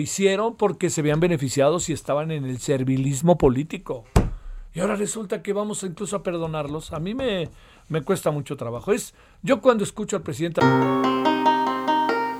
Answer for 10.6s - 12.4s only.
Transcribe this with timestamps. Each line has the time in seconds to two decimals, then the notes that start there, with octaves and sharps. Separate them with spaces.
10.61 C3 A#4
10.82 C#5
11.04 C4
11.25 D#4
11.46 D#4
11.67 C4
11.88 D#4
12.09 A#4